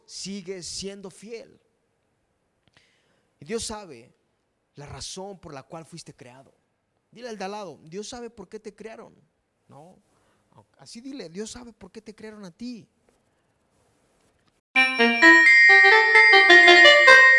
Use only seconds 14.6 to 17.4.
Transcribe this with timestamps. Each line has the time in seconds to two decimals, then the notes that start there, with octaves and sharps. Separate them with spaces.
14.76 C4 D7
14.99 A#3
15.22 E4 A#6
15.46 C7
15.69 G4
15.84 G4
15.92 A4
16.15 A4 C7
16.32 G4
16.49 F4 A#6
16.63 F4 C7
16.76 A#6
16.85 D5
17.07 C5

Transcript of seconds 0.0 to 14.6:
sigue siendo fiel. Y Dios sabe la razón por la cual fuiste creado. Dile al de al lado, Dios sabe por qué te crearon. No, así dile, Dios sabe por qué te crearon a ti.